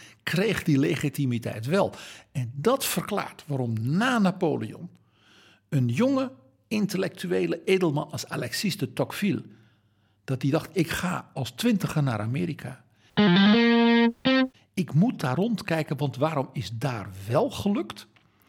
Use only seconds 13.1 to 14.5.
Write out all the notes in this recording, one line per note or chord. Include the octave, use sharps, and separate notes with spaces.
G#3
F3
G3
G#3
A#3
C4